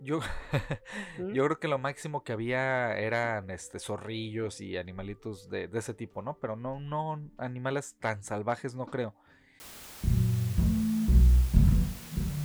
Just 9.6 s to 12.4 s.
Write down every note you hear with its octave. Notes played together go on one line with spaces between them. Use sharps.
F#2 A#2
E3 A3
B1 C4
C#3 B3
E3 A#3
D3